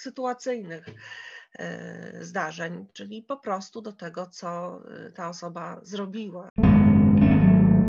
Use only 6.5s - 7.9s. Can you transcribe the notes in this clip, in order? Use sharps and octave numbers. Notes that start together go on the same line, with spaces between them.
A3
G#1 F#2 C#3 G#3 B3
G#1 G#2 A3 C#4
G#3 B3
F#3 A3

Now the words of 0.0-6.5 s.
sytuacyjnych e, zdarzeń, czyli po prostu do tego, co e, ta osoba zrobiła,